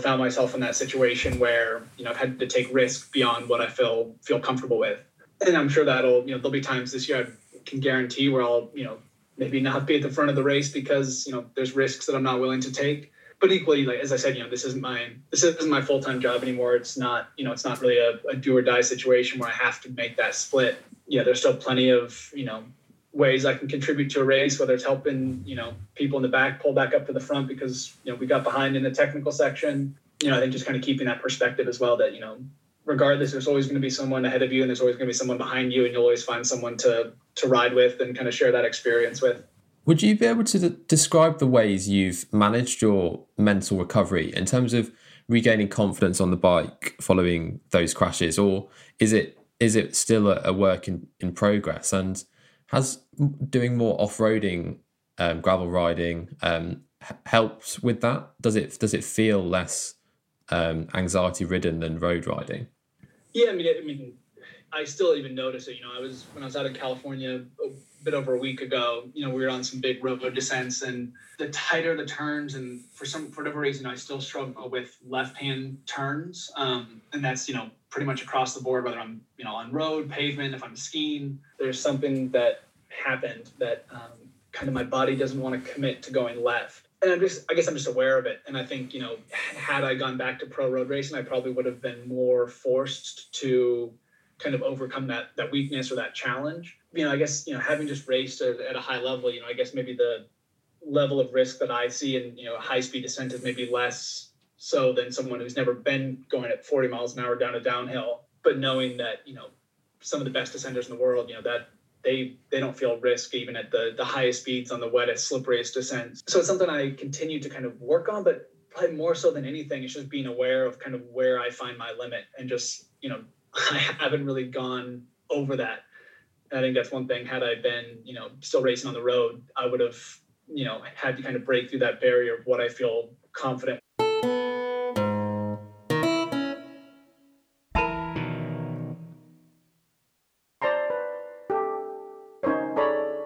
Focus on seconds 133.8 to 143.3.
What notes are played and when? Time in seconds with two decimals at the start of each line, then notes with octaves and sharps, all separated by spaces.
133.99 A4
134.23 B3
134.96 G#2
135.90 D#3
136.03 E4
136.32 C#4
137.75 E3 E4 A#4 E5 A5 B5
138.16 B2 D#3
140.62 C5 D5 A5 A#5 C6
140.90 B4
141.50 G4 A4
142.43 C#4 D#4 A#4 C5 C#5
142.76 G#4 A4 C#5 D5 A#5 B5